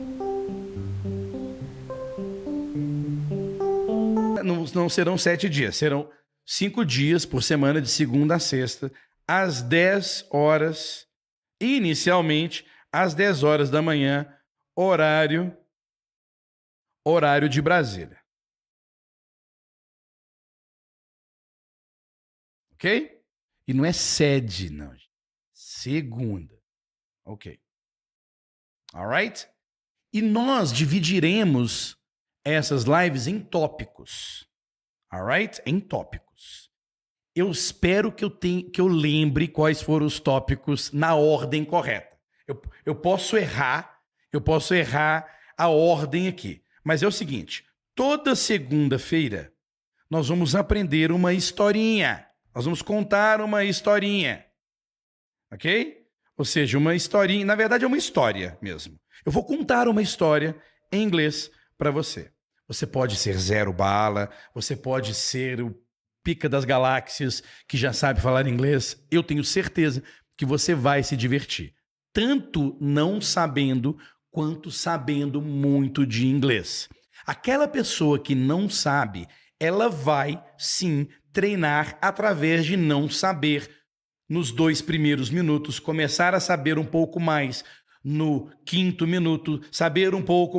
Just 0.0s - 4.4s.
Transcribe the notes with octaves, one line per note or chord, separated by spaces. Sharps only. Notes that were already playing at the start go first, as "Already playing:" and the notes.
Already playing: C4
G4
G3
G2
G3
C4
C3
C5
G3
D4
D3
D3
G3
G4
A3
A4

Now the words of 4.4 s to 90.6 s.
é, não, não serão sete dias, serão cinco dias por semana, de segunda a sexta, às 10 horas, inicialmente às 10 horas da manhã, horário horário de Brasília. Ok? E não é sede, não. Segunda. Ok. Alright? E nós dividiremos essas lives em tópicos. Alright? Em tópicos. Eu espero que eu, tenha, que eu lembre quais foram os tópicos na ordem correta. Eu, eu posso errar, eu posso errar a ordem aqui. Mas é o seguinte: toda segunda-feira nós vamos aprender uma historinha. Nós vamos contar uma historinha. Ok? Ou seja, uma historinha. Na verdade, é uma história mesmo. Eu vou contar uma história em inglês para você. Você pode ser zero bala, você pode ser o pica das galáxias que já sabe falar inglês. Eu tenho certeza que você vai se divertir. Tanto não sabendo quanto sabendo muito de inglês. Aquela pessoa que não sabe, ela vai sim treinar através de não saber nos dois primeiros minutos, começar a saber um pouco mais no quinto minuto, saber um pouco